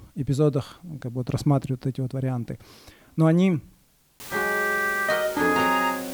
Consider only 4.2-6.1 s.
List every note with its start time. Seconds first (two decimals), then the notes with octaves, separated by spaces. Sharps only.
4.32 F#3 G#3 F#4 G4
5.08 D#4 F#4 A#4 D#5
5.37 F2 D4 D#4 G#4
5.56 F#3 C4 F#4 A#5